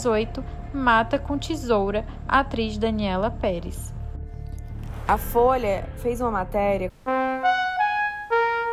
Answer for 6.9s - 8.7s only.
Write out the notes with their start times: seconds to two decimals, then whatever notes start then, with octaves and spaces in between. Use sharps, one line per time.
7.07 C4
7.44 F#5
7.79 G#5
8.31 A#4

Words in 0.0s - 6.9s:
oito mata com tesoura a atriz Daniela Pérez. A Folha fez uma matéria